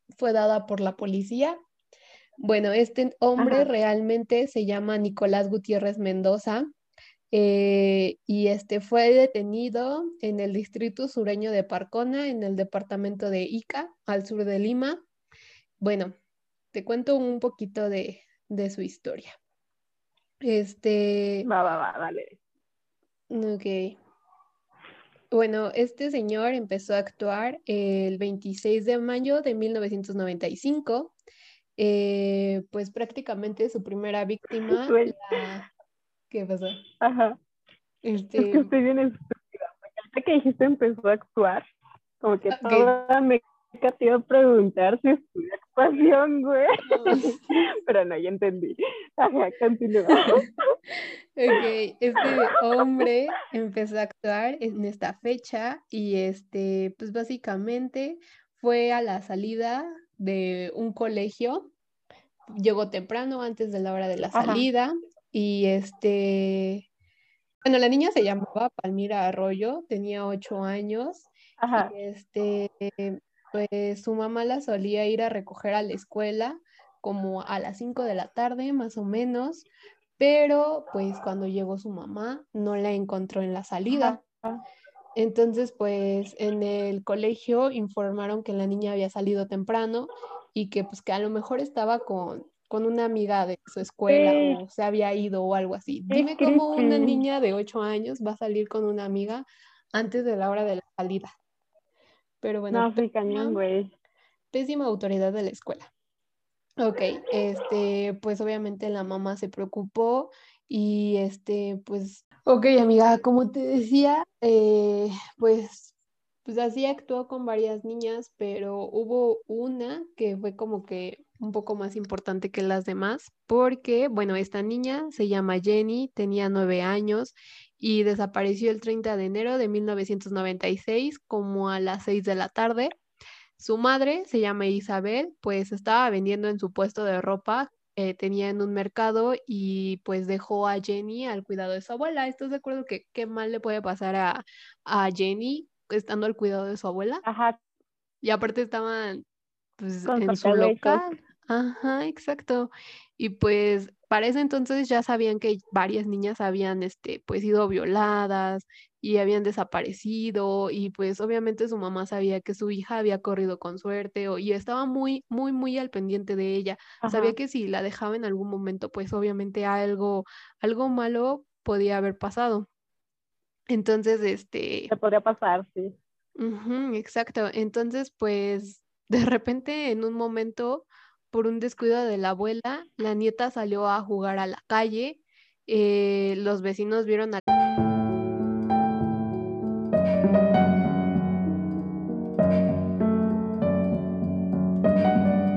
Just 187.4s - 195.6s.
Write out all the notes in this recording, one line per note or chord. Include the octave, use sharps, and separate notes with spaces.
A3 G5
A2
F#3
A3
A3 G5
A2
F#3
A3
F#2 D#5
D5
G3
D#5
F#2 F#5
F#2
F#2
D#3
D#3
A#3
F#2 D#5
F#2
A3
A3
F#2 D5
F#2
F#2
F#2
G2 D#5
F#5
G2
D5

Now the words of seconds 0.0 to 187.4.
fue dada por la policía. Bueno, este hombre Ajá. realmente se llama Nicolás Gutiérrez Mendoza eh, y este fue detenido en el distrito sureño de Parcona, en el departamento de Ica, al sur de Lima. Bueno, te cuento un poquito de, de su historia. Este, Va, va, va, dale. ok. Bueno, este señor empezó a actuar el 26 de mayo de 1995. Eh, pues prácticamente su primera víctima. La... ¿Qué pasó? Ajá. Este... Es que estoy bien estúpida. Porque que dijiste empezó a actuar, como que toda me te iba a preguntar si estudia actuación, güey. Pero no, ya entendí. Ajá, continúa. Ok, este hombre empezó a actuar en esta fecha y este, pues básicamente fue a la salida de un colegio, llegó temprano antes de la hora de la salida y este, bueno, la niña se llamaba Palmira Arroyo, tenía ocho años. Ajá. Y este, pues su mamá la solía ir a recoger a la escuela como a las 5 de la tarde más o menos, pero pues cuando llegó su mamá no la encontró en la salida. Entonces pues en el colegio informaron que la niña había salido temprano y que pues que a lo mejor estaba con, con una amiga de su escuela o se había ido o algo así. Dime cómo una niña de 8 años va a salir con una amiga antes de la hora de la salida. Pero bueno. No, güey. Pésima autoridad de la escuela. Ok, este, pues obviamente la mamá se preocupó y este, pues, ok, amiga, como te decía, eh, pues, pues así actuó con varias niñas, pero hubo una que fue como que un poco más importante que las demás, porque, bueno, esta niña se llama Jenny, tenía nueve años y desapareció el 30 de enero de 1996 como a las 6 de la tarde. Su madre se llama Isabel, pues estaba vendiendo en su puesto de ropa, eh, tenía en un mercado y pues dejó a Jenny al cuidado de su abuela. ¿Estás de acuerdo que qué mal le puede pasar a, a Jenny estando al cuidado de su abuela? Ajá. Y aparte estaban pues, en su local. Ajá, exacto. Y pues para ese entonces ya sabían que varias niñas habían este, pues sido violadas y habían desaparecido y pues obviamente su mamá sabía que su hija había corrido con suerte y estaba muy, muy, muy al pendiente de ella. Sabía que si la dejaba en algún momento, pues obviamente algo, algo malo podía haber pasado. Entonces, este... Se podría pasar, sí. exacto. Entonces, pues de repente en un momento por un descuido de la abuela, la nieta salió a jugar a la calle. Eh, los vecinos vieron a